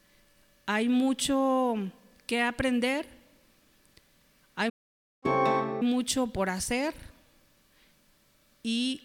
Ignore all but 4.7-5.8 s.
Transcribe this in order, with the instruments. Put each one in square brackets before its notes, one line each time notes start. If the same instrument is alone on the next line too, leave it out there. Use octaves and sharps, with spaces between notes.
[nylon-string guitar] C#3 E4 A4 [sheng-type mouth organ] C4 C#6 [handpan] G4 C#5
[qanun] A3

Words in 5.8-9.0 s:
mucho por hacer y